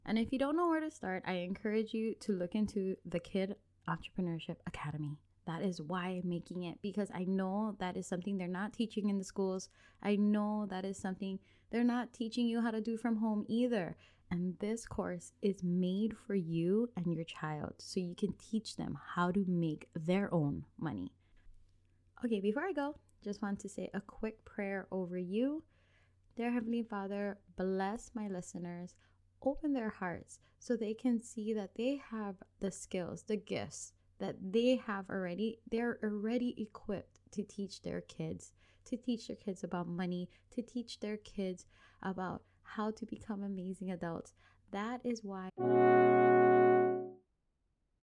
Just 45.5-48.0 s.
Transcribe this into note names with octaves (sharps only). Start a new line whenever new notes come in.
B2 G#3 C#4 F#4